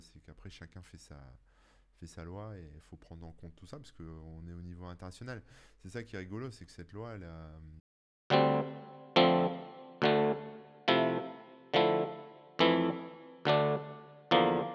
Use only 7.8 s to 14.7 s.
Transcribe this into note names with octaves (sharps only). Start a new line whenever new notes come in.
D2 D3 G3 C4
F2 D3 F3 A3 C4
D2 D3 A3
C3 F3 A3 E4
D3 F3 A3 E4
F2 E3 A3 E4
D2 D3 A3 D4
E2 D3 F3 A#3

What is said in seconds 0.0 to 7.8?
C'est qu'après chacun fait sa, fait sa loi et il faut prendre en compte tout ça parce qu'on est au niveau international. C'est ça qui est rigolo, c'est que cette loi, elle a-